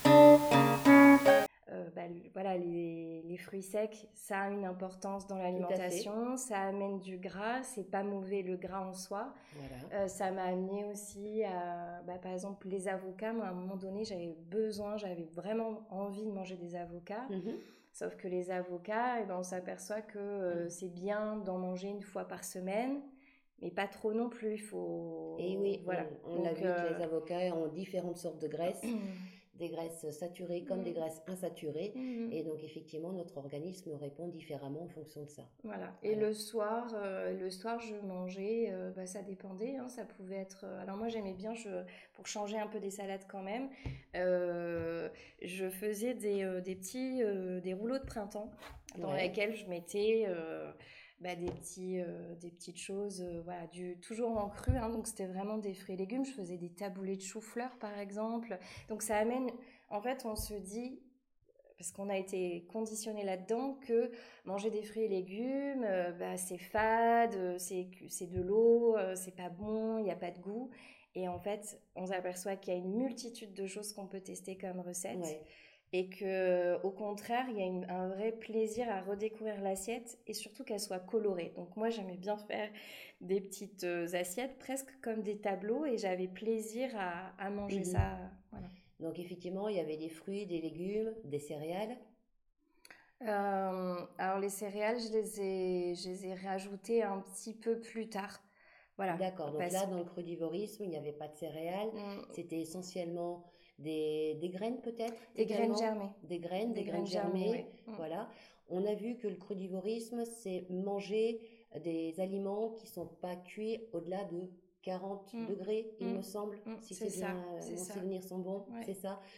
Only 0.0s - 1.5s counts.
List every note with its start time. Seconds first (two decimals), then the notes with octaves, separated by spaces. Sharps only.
0.05 C#3 D4
0.51 C#3 A#3
0.85 B2 C#4
1.25 G#3 C#5 G5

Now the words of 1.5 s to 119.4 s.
euh, bah, voilà, les, les, fruits secs, ça a une importance dans l'alimentation, ça amène du gras, c'est pas mauvais le gras en soi. Voilà. ça m'a amené aussi à, bah, par exemple, les avocats. Moi, à un moment donné, j'avais besoin, j'avais vraiment envie de manger des avocats. Mmh Sauf que les avocats, eh ben, on s'aperçoit que c'est bien d'en manger une fois par semaine mais pas trop non plus. Il faut. Et oui, voilà. On, l'a vu que les euh, avocats ont différentes sortes de graisses. des graisses saturées comme des mm. graisses insaturées. Mm. Et donc, effectivement, notre organisme répond différemment en fonction de ça. Voilà. Et le soir, euh, le soir, je mangeais, euh, bah, ça dépendait. Hein, ça pouvait être. alors, moi, j'aimais bien, je, pour changer un peu des salades quand même, je faisais des, des petits des rouleaux de printemps dans lesquels je mettais bah, des, petits, euh, des petites choses, euh, voilà, du, toujours en cru. Hein, donc c'était vraiment des fruits et légumes. Je faisais des taboulés de chou-fleur par exemple. Donc ça amène, en fait, on se dit, parce qu'on a été conditionné là-dedans, que manger des fruits et légumes, euh, bah, c'est fade, c'est, de l'eau, c'est pas bon, il n'y a pas de goût. Et en fait, on s'aperçoit qu'il y a une multitude de choses qu'on peut tester comme recettes et que au contraire il y a un vrai plaisir à redécouvrir l'assiette et surtout qu'elle soit colorée. Donc moi j'aimais bien faire des petites euh, assiettes presque comme des tableaux et j'avais plaisir à, manger mhm. ça donc effectivement il y avait des fruits des légumes des céréales. Euh, alors les céréales je les ai je les ai rajoutées un petit peu plus tard. Voilà. D'accord. Donc là dans le crudivorisme il n'y avait pas de céréales. Mm. c'était essentiellement des, des graines peut-être Des graines germées. Des graines, des, graines, germées. Mm. Voilà. On a vu que le crudivorisme, c'est manger des aliments qui sont pas cuits au-delà de 40 mm. degrés, il mm. me semble, si c'est bien, mes souvenirs sont bons, c'est ça.